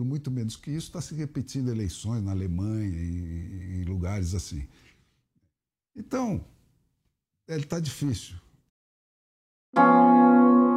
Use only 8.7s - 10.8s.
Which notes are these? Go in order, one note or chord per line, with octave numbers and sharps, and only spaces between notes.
F3 B3 C#4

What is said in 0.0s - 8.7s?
muito menos que isso, está se repetindo eleições na Alemanha e em lugares assim. Então, está difícil.